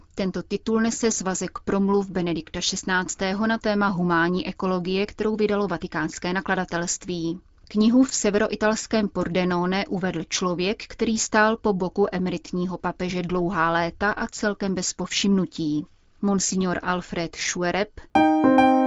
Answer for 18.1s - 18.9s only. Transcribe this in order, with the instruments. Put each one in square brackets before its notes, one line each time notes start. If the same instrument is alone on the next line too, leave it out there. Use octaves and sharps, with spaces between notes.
[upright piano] D#4 [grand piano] G5
[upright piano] C4
[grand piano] G5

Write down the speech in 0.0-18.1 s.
Tento titul nese svazek promluv Benedikta XVI. na téma humánní ekologie, kterou vydalo vatikánské nakladatelství. Knihu v severoitalském Pordenone uvedl člověk, který stál po boku emeritního papeže dlouhá léta a celkem bez povšimnutí. Monsignor Alfred Schuereb,